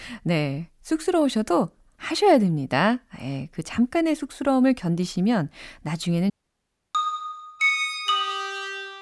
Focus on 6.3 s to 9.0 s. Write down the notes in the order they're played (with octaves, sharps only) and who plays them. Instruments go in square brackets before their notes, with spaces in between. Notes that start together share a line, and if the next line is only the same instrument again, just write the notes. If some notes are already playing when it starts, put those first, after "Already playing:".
[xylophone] D#6
[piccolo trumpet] D#6 [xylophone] C#7
[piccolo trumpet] G4 [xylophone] D#6 F#7